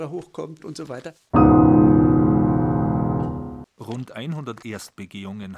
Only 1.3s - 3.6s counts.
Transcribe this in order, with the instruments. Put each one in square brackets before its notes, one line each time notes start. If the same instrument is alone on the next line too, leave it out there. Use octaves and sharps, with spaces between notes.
[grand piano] E1 C#2 G#2 D#6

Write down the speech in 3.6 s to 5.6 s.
Rund 100 Erstbegehungen